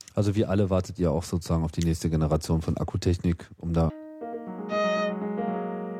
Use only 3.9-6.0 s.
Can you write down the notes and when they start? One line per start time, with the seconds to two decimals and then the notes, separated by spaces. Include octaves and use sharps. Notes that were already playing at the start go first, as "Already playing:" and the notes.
Already playing: D#4
4.21 A#3
4.33 A#3
4.47 F#3
4.58 G#3
4.71 G#3 D#5
4.84 F#3
4.97 G#3
5.09 F#3
5.21 G#3
5.38 A#3
5.48 F#3
5.54 G#3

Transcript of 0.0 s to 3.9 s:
Also wie alle wartet ihr auch sozusagen auf die nächste Generation von Akkutechnik, um da